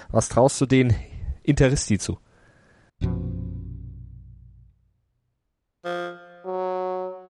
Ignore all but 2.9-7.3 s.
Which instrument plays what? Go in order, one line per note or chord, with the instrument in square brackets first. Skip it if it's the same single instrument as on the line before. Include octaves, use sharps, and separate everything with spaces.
[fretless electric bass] A#1 F#2 B2 F3
[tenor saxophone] F3
[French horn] F#3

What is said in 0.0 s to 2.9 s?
Was traust du den Interisti zu?